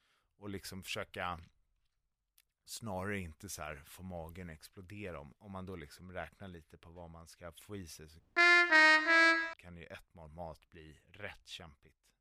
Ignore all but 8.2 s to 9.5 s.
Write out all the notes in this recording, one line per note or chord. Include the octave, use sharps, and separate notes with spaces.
F4
D#4
E4